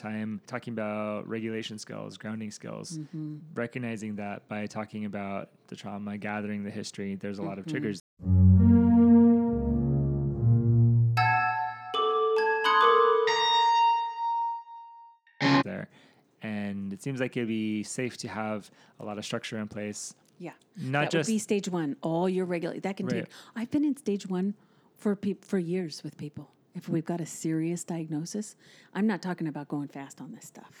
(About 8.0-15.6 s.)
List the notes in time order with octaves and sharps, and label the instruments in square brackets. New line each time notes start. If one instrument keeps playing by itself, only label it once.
[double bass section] F#2
A#3
C#2
A#2
[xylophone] F#5 A5 E6 G#6 A6
A4 D6
A5 G#6
B5 C6 D#6 F#6 G#6 C#7
A4 A#4 D6
[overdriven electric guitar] A#5
C#3 F3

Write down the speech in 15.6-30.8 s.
there. And it seems like it'd be safe to have a lot of structure in place. Yeah. Not that just- would be stage one. All your regular that can Right. take I've been in stage one for peop for years with people. If we've got a serious diagnosis, I'm not talking about going fast on this stuff.